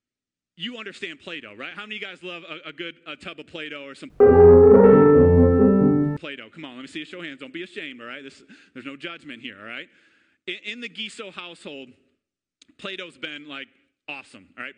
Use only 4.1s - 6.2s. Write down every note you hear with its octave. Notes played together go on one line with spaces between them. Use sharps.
G4
F2
G#4
C4
A4
G3 A#4
A4
D3
F2
C4
G3
D3